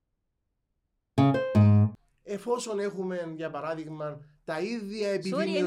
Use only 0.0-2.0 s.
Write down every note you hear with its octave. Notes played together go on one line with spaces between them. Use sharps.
C#3
C5
G#2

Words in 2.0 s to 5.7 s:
εφόσον έχουμε για παράδειγμα τα ίδια επιδημιολογικά.